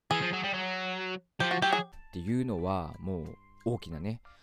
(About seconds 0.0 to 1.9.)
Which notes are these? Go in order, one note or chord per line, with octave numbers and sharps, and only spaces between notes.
E3 G#4
F3
F#3
G3
F#3
F3 G4
F#4
F#3 G4
G#4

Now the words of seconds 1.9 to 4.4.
ていうのはもう大きなね